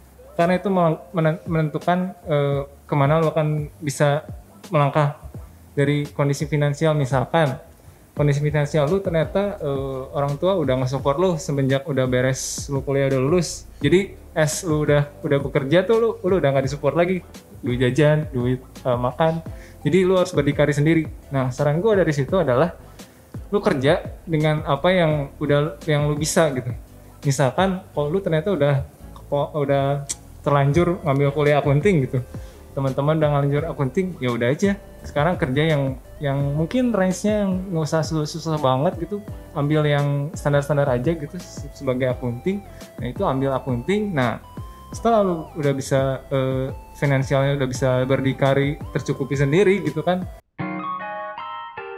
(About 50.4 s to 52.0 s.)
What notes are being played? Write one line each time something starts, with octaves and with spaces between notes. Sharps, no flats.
D#3 F#3 F4
C#6 D#6
F#4 D#5 G#5
A#5 C6 E6
G4 A#4 A5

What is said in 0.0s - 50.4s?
karena itu menentukan eh, ke mana lu akan bisa melangkah dari kondisi finansial misalkan kondisi finansial lu ternyata eh, orang tua udah nge-support lu semenjak udah beres lu kuliah udah lulus. Jadi as lu udah udah bekerja tuh lu, lu udah nggak disupport lagi. Duit jajan duit eh, makan. Jadi lu harus berdikari sendiri. Nah saran gua dari situ adalah lu kerja dengan apa yang udah yang lu bisa gitu. Misalkan kalau lu ternyata udah udah terlanjur ngambil kuliah akunting gitu teman-teman udah ngalanjur akunting ya udah aja sekarang kerja yang yang mungkin range-nya yang nggak usah susah-susah banget gitu ambil yang standar-standar aja gitu se- sebagai akunting nah itu ambil akunting nah setelah lu udah bisa eh, finansialnya udah bisa berdikari tercukupi sendiri gitu kan